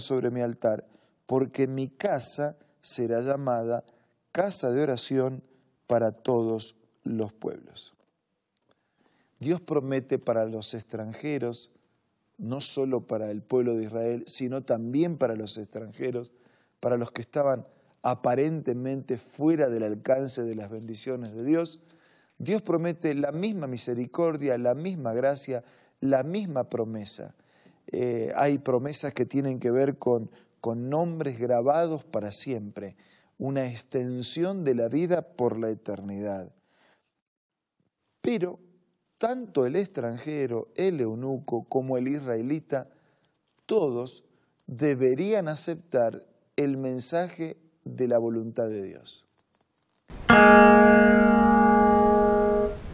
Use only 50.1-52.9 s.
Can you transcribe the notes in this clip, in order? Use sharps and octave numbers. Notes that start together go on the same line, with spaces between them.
G#3 A#3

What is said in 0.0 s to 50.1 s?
sobre mi altar, porque mi casa será llamada casa de oración para todos los pueblos. Dios promete para los extranjeros, no solo para el pueblo de Israel, sino también para los extranjeros, para los que estaban aparentemente fuera del alcance de las bendiciones de Dios, Dios promete la misma misericordia, la misma gracia, la misma promesa. Eh, hay promesas que tienen que ver con, con nombres grabados para siempre. una extensión de la vida por la eternidad. Pero tanto el extranjero, el eunuco, como el israelita, todos deberían aceptar el mensaje de la voluntad de Dios.